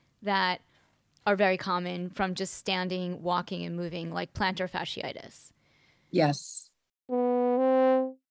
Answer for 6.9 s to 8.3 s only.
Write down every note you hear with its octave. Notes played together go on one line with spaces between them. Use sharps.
B3
C4